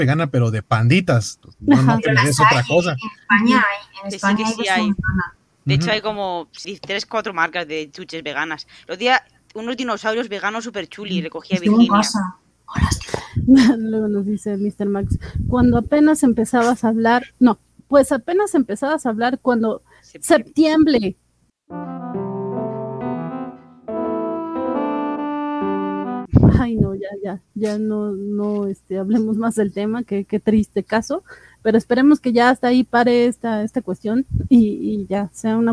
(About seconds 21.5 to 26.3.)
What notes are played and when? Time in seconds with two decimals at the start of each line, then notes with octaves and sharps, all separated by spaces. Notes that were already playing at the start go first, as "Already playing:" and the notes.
21.70 F3 D4
21.85 C4
21.99 B3
22.14 C3 G3
22.52 B3
22.57 A3
23.01 C3 B3
23.15 E3
23.29 C4
23.87 A3 E4
23.96 B3
24.05 A3
24.55 C4
24.64 B3
24.74 A3 D4
25.18 D4
25.61 G3
26.05 B3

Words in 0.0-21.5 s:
vegana, pero de panditas. No, no es otra cosa. En España hay, en España sí, sí hay. De hecho, hay como tres, cuatro marcas de chuches veganas. Los días, unos dinosaurios veganos super chuli, recogía Virginia. pasa? Luego nos dice Mr. Max, cuando apenas empezabas a hablar, no, pues apenas empezabas a hablar cuando septiembre, septiembre